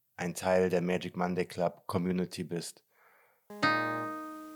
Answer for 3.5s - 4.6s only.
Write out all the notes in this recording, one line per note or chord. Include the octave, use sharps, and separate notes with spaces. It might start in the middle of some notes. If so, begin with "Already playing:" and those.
Already playing: G#3
A#2 D#4